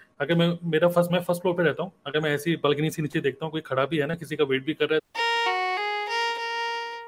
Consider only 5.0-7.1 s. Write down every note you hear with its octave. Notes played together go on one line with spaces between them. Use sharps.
A#4
F#4
G#4
A#4
A#4